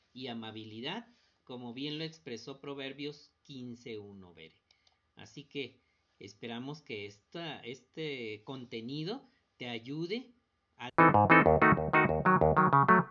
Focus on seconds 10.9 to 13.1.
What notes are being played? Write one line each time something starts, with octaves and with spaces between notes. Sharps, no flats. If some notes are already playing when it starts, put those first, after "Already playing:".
E3 C4 D#4 A4
G#2
E3 C4 D#4 A4
D#2
D#3 A3 D#4 F#4
D#2
D#3 A3 D#4 F#4
D#2
D#3 F#3
D#2
D#3 F#3
C#3
F#3 A3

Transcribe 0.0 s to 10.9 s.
y amabilidad, como bien lo expresó Proverbios 15.1, Bere. Así que esperamos que esta, este contenido te ayude a